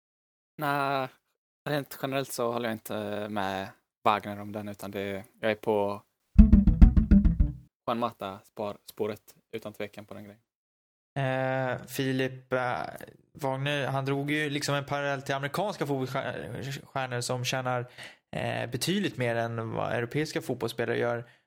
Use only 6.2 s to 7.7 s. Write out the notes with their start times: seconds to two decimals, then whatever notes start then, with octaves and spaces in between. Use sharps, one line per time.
6.39 A3
6.53 G3
6.67 E3
6.82 B3
6.97 A3
7.11 G3
7.25 E3
7.40 D3